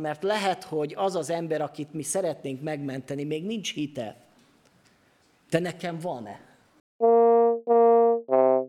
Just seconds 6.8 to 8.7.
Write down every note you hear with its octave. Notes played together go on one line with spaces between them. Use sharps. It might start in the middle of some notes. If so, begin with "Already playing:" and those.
A#3
A#3
C3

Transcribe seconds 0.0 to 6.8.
mert lehet, hogy az az ember, akit mi szeretnénk megmenteni, még nincs hite. De nekem van-e?